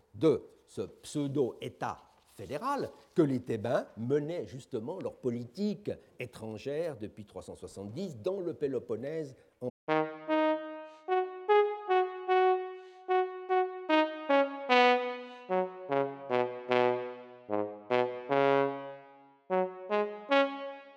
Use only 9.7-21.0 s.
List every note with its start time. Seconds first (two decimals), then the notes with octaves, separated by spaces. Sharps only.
9.89 D#3
10.29 D#4
11.09 F#4
11.49 G#4
11.89 F#4
12.29 F#4
13.09 F#4
13.50 F#4
13.90 D#4
14.30 C#4
14.70 B3
15.50 F#3
15.90 C#3
16.30 B2
16.70 B2
17.50 G#2
17.91 B2
18.30 C#3
19.50 F#3
19.90 G#3
20.31 C#4